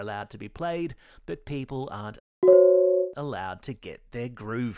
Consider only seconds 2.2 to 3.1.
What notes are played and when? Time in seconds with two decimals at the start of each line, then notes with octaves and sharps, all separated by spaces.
2.43 F#4
2.48 C#5
2.53 C5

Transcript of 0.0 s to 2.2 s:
allowed to be played, but people aren't